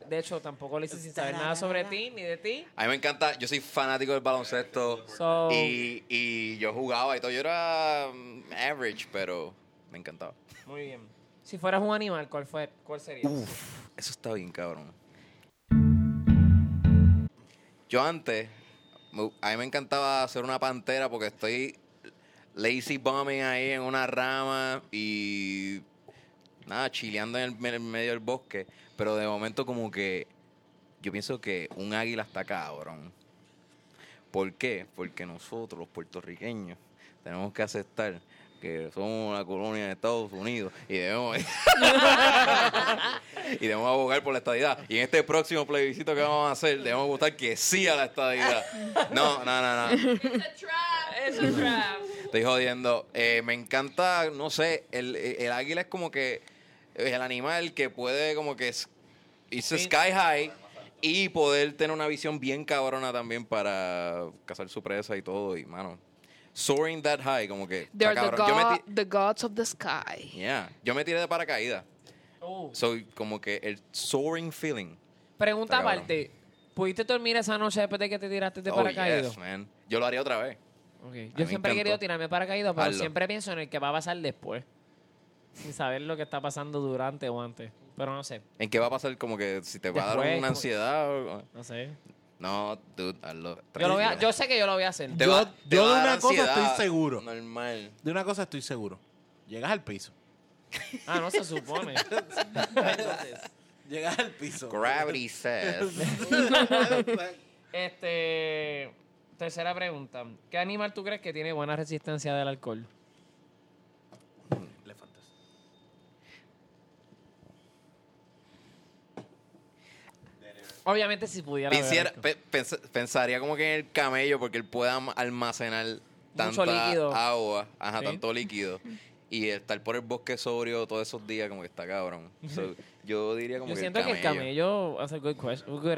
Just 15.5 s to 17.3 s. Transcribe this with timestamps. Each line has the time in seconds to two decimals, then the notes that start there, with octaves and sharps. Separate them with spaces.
15.71 F2 D3 A3
16.27 F2 D3 A3
16.84 F2 D3 A3